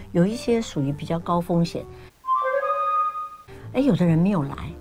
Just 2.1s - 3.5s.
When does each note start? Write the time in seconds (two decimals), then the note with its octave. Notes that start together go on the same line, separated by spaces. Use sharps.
2.25 C6
2.34 D6
2.43 C5
2.52 C#5
2.61 D#6